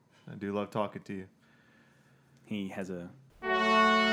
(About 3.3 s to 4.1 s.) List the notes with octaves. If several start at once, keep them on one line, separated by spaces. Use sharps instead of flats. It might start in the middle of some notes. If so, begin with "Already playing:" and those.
F#3 A3 F#4